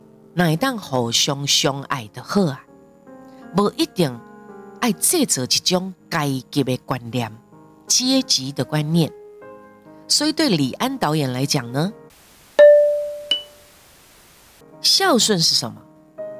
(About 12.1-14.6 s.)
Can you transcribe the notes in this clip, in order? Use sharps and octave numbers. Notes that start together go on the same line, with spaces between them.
D5
F#7